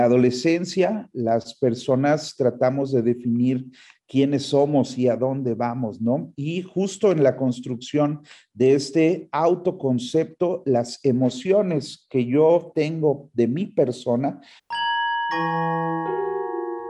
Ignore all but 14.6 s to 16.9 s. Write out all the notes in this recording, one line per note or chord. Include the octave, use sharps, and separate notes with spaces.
A#5 G#6 F#7
E3 G#5 C#6 A#6
F#4 G4 A#4
F4